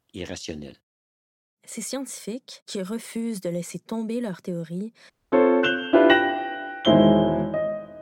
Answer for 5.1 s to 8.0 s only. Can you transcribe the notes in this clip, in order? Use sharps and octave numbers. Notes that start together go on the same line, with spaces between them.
C4 F4 A4 C5 C#5
F#6 G6 E7 F7 G7
D4 E4 F4 G4 B4
G5 F#6 A#6 E7 F#7
E1 D#3 G#3 E4 C5 G7
D#5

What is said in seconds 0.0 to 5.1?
irrationnel. Ces scientifiques qui refusent de laisser tomber leur théorie